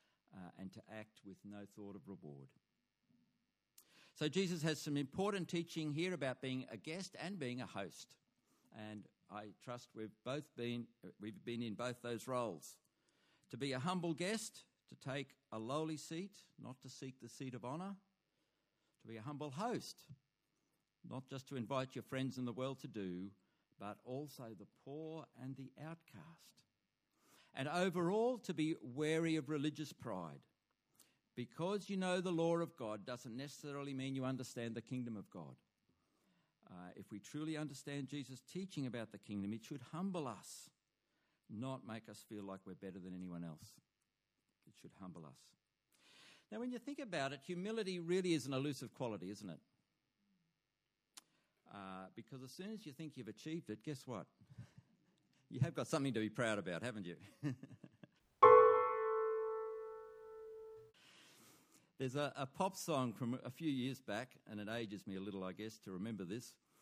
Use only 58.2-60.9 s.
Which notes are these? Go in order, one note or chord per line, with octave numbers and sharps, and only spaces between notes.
A4 B4 C6 C#6